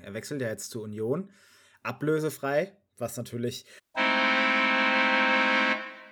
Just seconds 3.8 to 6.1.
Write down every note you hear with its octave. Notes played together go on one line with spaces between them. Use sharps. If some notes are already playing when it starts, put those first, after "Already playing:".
G#3 A3 C4 D#4 E4 C5